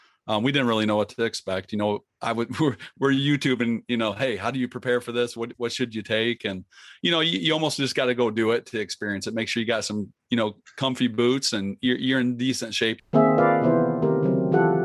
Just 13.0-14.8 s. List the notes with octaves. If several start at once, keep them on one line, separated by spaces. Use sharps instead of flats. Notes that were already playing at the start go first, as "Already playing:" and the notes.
D#3 A#3 C4 G#4 E5
F4 A#4 B4 D5 F5
C3 E3 B3 E4 C5
D#3 A3 C4 G4 A#4
C#3 F#3 C4
E3 F4 G4 A4 F#5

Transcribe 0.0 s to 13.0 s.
Um, we didn't really know what to expect. You know, I would we're, we're YouTubing. You know, hey, how do you prepare for this? What what should you take? And you know, you, you almost just got to go do it to experience it. Make sure you got some, you know, comfy boots and you're, you're in decent shape.